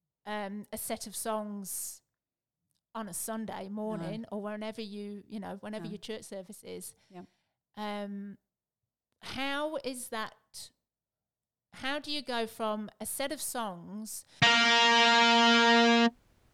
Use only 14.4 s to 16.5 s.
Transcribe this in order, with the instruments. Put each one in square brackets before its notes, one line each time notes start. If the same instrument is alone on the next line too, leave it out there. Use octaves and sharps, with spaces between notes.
[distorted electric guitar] A#3 A#4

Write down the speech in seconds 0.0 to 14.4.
um, a set of songs on a Sunday morning or whenever you, you know, whenever No. your church service is. Yep. Um, how is that? How do you go from a set of songs